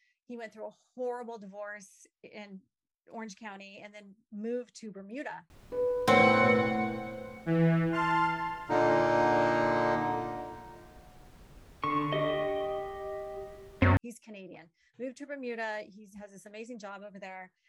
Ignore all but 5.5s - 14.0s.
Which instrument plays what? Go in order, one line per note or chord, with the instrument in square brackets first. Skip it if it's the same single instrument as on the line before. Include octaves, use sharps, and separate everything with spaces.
[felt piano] B4
[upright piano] A2 [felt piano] B3 A#4 C#5 [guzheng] C4 [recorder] F#5
[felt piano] B2
[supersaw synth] E3
A5 C6 F6
[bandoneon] A#2 D3 D#4
[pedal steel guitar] D3 C#6
G4 D#5
[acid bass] F#2 [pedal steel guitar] C4 D5